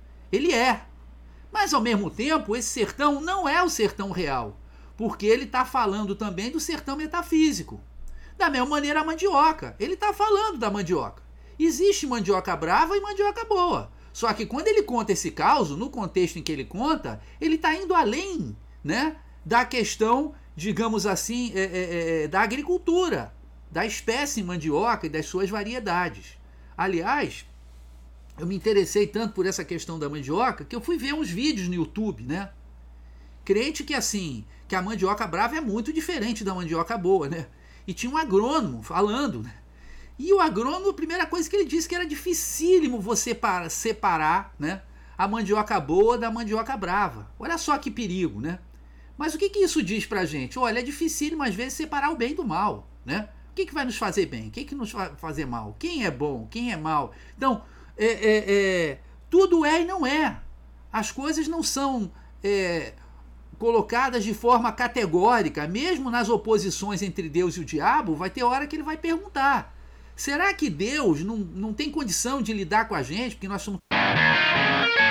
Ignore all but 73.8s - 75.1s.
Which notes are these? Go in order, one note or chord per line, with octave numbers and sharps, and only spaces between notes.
G2 B2
D#2
D#4 F4
F2 C#3
A#4
C#5 A5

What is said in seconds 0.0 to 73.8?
Ele é. Mas ao mesmo tempo, esse sertão não é o sertão real, porque ele está falando também do sertão metafísico. Da mesma maneira a mandioca, ele está falando da mandioca. Existe mandioca brava e mandioca boa. Só que quando ele conta esse caos, no contexto em que ele conta, ele está indo além né, da questão digamos assim, é, é, é, da agricultura, da espécie mandioca e das suas variedades. Aliás, eu me interessei tanto por essa questão da mandioca que eu fui ver uns vídeos no YouTube, né? Crente que assim, que a mandioca brava é muito diferente da mandioca boa, né? E tinha um agrônomo falando, né? E o agrônomo, a primeira coisa que ele disse que era dificílimo você para separar, né? A mandioca boa da mandioca brava. Olha só que perigo, né? Mas o que, que isso diz pra gente? Olha, é difícil às vezes separar o bem do mal, né? O que, que vai nos fazer bem? O que, que nos vai fazer mal? Quem é bom? Quem é mal? Então, é, é, é, tudo é e não é. As coisas não são é, colocadas de forma categórica. Mesmo nas oposições entre Deus e o diabo, vai ter hora que ele vai perguntar: será que Deus não, não tem condição de lidar com a gente, porque nós somos